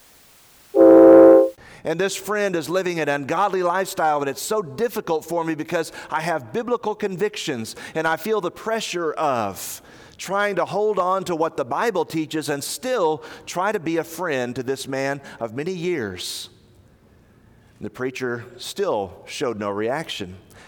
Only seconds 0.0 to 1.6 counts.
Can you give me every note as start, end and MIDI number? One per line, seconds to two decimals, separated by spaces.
0.76 1.42 64
0.76 1.42 67
0.76 1.42 69
0.76 1.42 72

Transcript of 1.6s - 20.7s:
And this friend is living an ungodly lifestyle, and it's so difficult for me because I have biblical convictions and I feel the pressure of trying to hold on to what the Bible teaches and still try to be a friend to this man of many years. The preacher still showed no reaction.